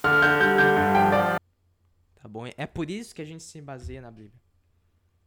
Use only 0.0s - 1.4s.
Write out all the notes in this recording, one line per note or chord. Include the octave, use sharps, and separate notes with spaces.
D3 F6
D3 G6
G3 G6
D3 G6
G2
F3 G5
F3 D5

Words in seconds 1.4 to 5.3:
Tá bom? É por isso que a gente se baseia na Bíblia.